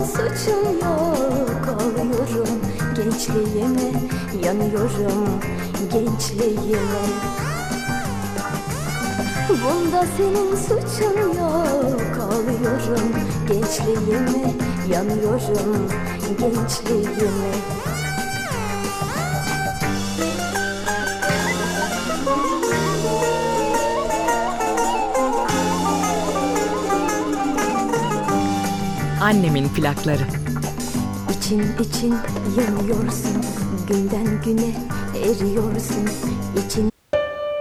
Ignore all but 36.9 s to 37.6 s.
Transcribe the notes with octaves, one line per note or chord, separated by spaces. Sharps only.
D5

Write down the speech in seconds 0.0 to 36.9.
suçun yok. Ağlıyorum gençliğime Yanıyorum gençliğime Bunda senin suçun yok. Ağlıyorum gençliğime Yanıyorum gençliğime. Annemin plakları. İçin için yanıyorsun. Günden güne eriyorsun. İçin